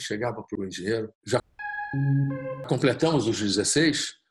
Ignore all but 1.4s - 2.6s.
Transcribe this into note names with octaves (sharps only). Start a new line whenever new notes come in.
G#5
C#3
C5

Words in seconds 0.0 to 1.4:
chegava para o engenheiro, já